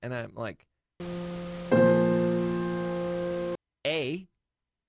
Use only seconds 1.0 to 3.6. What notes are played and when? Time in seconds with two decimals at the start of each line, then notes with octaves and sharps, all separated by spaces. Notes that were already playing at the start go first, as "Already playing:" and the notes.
Already playing: F3
1.72 A#2 F3 C5